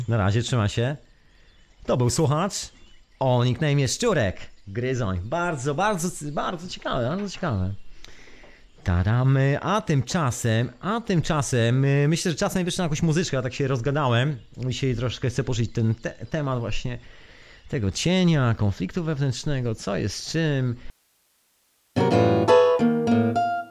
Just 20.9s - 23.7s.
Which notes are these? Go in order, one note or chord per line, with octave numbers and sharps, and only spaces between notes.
C3 F#3 F#4 G4 A#4
F#2 A2 E3 G3 F4 F#4
G#4 B4 C#5 E5 A5
D#3 A#3
A2 A#3
F5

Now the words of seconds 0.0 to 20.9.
Na razie, trzyma się. To był słuchacz o nickname Szczurek. Gryzoń. Bardzo, bardzo, bardzo ciekawe, bardzo ciekawe. Tadam, a tymczasem, a tymczasem, y, myślę, że czas najwyższy na jakąś muzyczkę, ja tak się rozgadałem. Dzisiaj troszkę chcę poruszyć ten te temat właśnie tego cienia, konfliktu wewnętrznego, co jest czym.